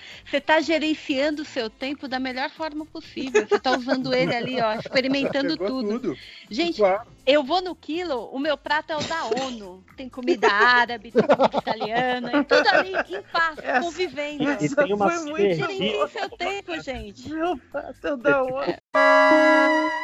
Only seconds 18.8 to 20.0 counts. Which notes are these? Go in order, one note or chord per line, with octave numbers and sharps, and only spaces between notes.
C#4 C#5 D#5 B5 D6
D#4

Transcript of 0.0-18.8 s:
você- você tá gerenciando o seu tempo da melhor forma possível. Você tá usando ele ali, ó, experimentando tudo. tudo. Gente, Claro. eu vou no quilo, o meu prato é o da ONU. Tem comida árabe, tem comida italiana, e tudo ali em paz, Essa- convivendo. E tem umas foi muito perdi- Gerencie seu tempo, gente. Meu pato da hora.